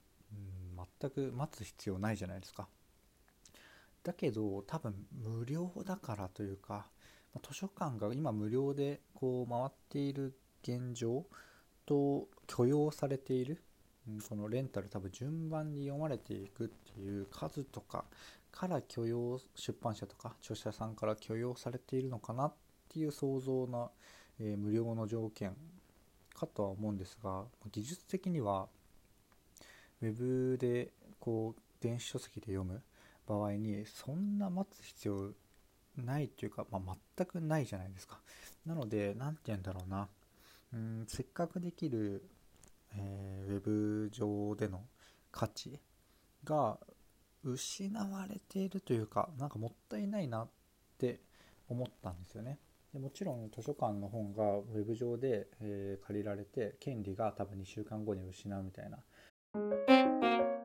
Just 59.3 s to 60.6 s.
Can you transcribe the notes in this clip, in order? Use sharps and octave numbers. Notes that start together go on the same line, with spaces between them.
G#3
C#5
C4 C#5
D#4
A#3 F#4
C#5